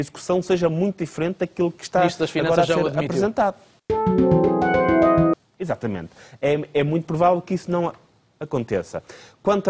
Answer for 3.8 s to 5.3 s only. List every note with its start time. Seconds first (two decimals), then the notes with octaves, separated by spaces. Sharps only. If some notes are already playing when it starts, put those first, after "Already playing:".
3.90 A4
4.07 F#3
4.18 C4
4.31 E3
4.44 G#4
4.62 F#5
4.74 C5
4.89 E4
5.02 D#5
5.18 E3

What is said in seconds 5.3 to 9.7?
Exatamente. É, é, muito provável que isso não aconteça. Quanto